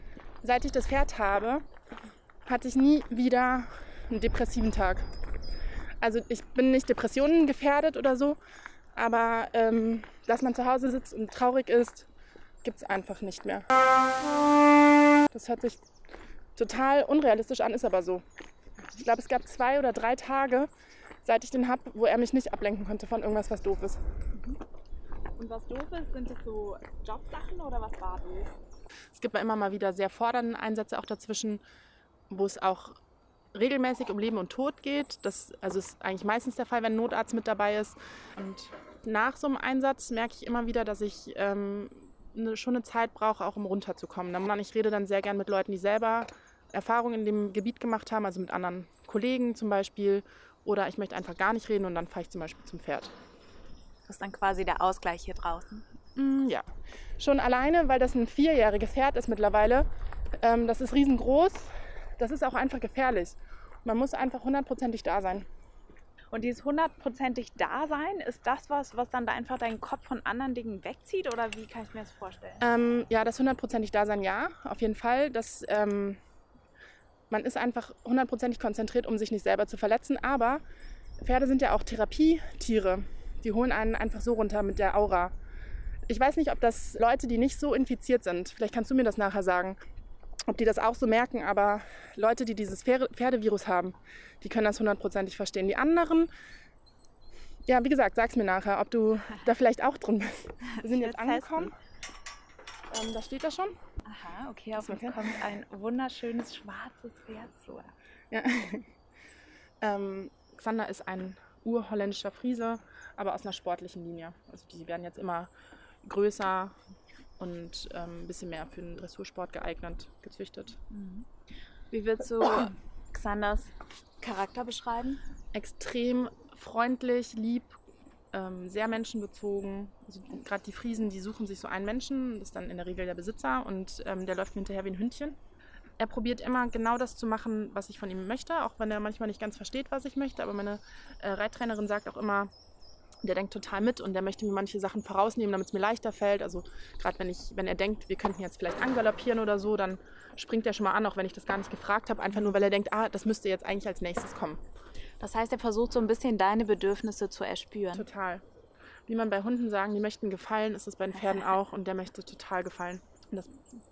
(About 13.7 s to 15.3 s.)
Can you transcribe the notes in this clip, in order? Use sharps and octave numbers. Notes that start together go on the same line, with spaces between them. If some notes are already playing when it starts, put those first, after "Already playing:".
Already playing: C4
D4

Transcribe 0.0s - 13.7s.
Seit ich das Pferd habe, hatte ich nie wieder einen depressiven Tag. Also ich bin nicht Depressionen gefährdet oder so, aber ähm, dass man zu Hause sitzt und traurig ist, gibt es einfach nicht mehr.